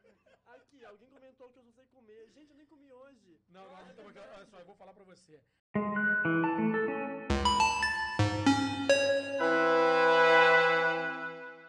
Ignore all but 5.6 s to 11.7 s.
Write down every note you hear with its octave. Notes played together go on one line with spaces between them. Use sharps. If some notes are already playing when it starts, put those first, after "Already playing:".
G#3
F#6
E3
A5
A3
A4
C#4
C#2
B5
A5
A6
G#2
C#4
C#5
E3 C4 E4 B4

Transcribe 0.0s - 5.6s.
Aqui, alguém comentou que eu só sei comer. Gente, eu nem comi hoje. Não, não, Olha, então, olha só, eu vou falar pra você.